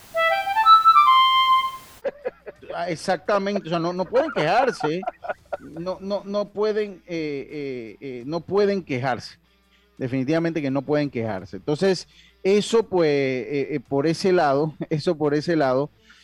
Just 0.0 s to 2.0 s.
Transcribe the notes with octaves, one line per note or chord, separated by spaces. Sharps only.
E5
G5
G5
A5
E6
E6
D6
C6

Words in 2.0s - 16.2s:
Ah, exactamente, o sea, no, no pueden quejarse, no, no, no pueden, eh, eh, no pueden quejarse, definitivamente que no pueden quejarse. Entonces, eso pues, por ese lado, eso por ese lado,